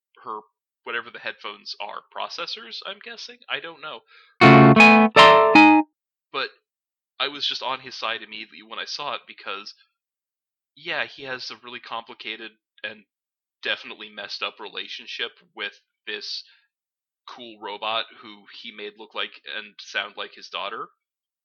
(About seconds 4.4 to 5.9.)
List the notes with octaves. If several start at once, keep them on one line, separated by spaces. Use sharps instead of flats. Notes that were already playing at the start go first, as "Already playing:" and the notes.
C#3 A3 F4 F#4
A3 B3 G#5
A4 D5 E5 A#5 C6
D#4 G#5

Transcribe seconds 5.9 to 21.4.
but I was just on his side immediately when I saw it because, yeah, he has a really complicated and definitely messed up relationship with this cool robot who he made look like and sound like his daughter.